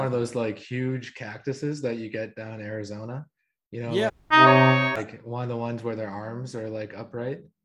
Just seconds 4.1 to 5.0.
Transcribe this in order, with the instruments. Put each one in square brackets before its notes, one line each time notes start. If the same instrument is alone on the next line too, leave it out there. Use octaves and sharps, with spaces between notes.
[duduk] C3 [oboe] D#4
[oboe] C#5